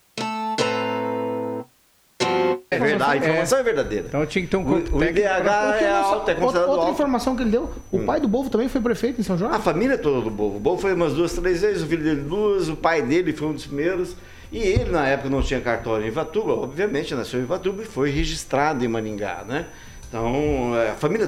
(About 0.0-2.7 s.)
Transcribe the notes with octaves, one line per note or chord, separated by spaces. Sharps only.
A3 A4
A2 C4 A4 B4 A#5
G2 F3 B3 C4 F#4